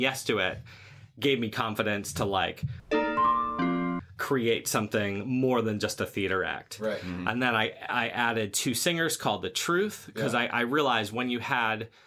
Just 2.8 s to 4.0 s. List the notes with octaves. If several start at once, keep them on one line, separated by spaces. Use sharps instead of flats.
A#3 D#4 A4 D5
C6
D6
F3 C4 F4